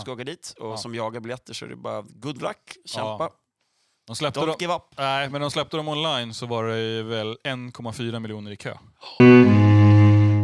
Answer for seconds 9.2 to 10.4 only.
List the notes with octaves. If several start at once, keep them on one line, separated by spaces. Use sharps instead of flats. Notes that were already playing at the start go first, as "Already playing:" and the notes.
Already playing: B2 B3
G#2 G#3